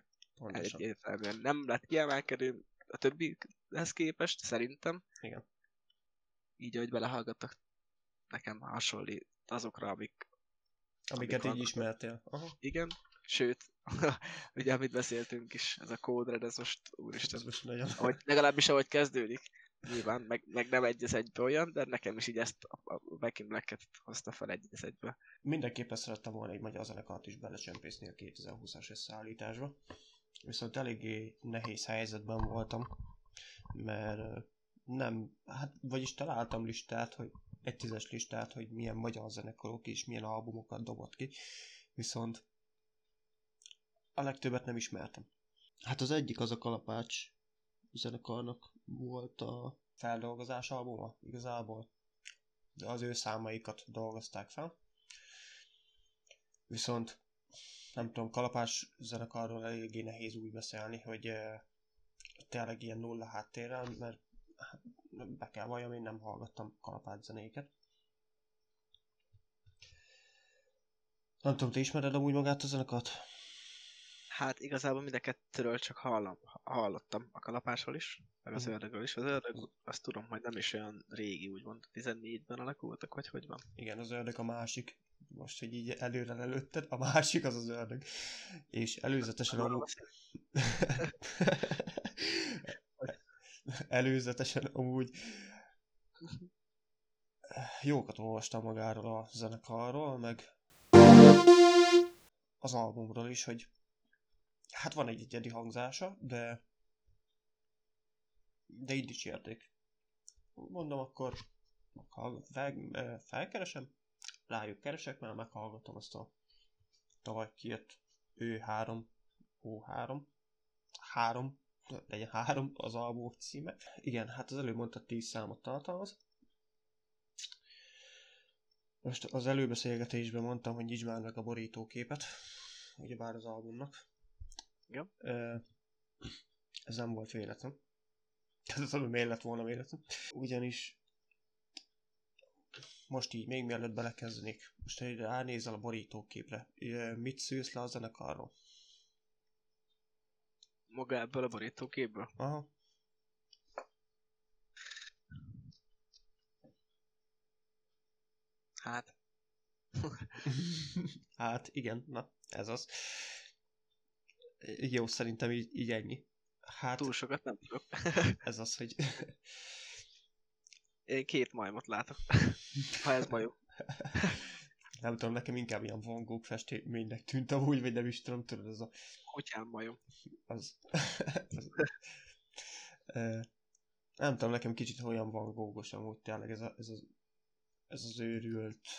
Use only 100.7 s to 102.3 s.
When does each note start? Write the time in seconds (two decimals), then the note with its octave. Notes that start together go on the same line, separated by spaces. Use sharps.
100.93 G2 D3 G3 A#3 F4
101.47 F4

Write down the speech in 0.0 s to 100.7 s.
Pontosan. Egyértelműen nem lett kiemelkedő a többihez képest, szerintem. Igen. Így, ahogy belehallgattak, nekem hasonlít azokra, amik Amiket így vannak. ismertél. Aha. igen, sőt, ugye amit beszéltünk is, ez a Code Red, ez most, Ez úristen, most nagyon... ahogy, legalábbis ahogy kezdődik, nyilván, meg, meg nem egy az egybe olyan, de nekem is így ezt a, a Back in Black-et hozta fel egy az egybe. Mindenképpen szerettem volna egy magyar zenekart is belecsempészni a 2020-as összeállításba. Viszont eléggé nehéz helyzetben voltam, mert nem, hát vagyis találtam listát, hogy egy tízes listát, hogy milyen magyar zenekarok és milyen albumokat dobott ki, viszont a legtöbbet nem ismertem. Hát az egyik az a Kalapács zenekarnak volt a feldolgozás albuma igazából, de az ő számaikat dolgozták fel. Viszont nem tudom, kalapás zenekarról eléggé nehéz úgy beszélni, hogy eh, tényleg ilyen nulla háttérrel, mert hát, be kell valljam, én nem hallgattam kalapács zenéket. Nem tudom, te ismered amúgy magát a zenekart? Hát igazából mind a kettőről csak hallom, hallottam a kalapásról is, meg az Mhm. ördögről is. Az ördög, azt tudom, hogy nem is olyan régi, úgymond 14-ben alakultak, vagy hogy van. Igen, az ördög a másik. Most, hogy így előre lelőtted, a másik az az ördög. És előzetesen amúgy... előzetesen amúgy jókat olvastam magáról a zenekarról, meg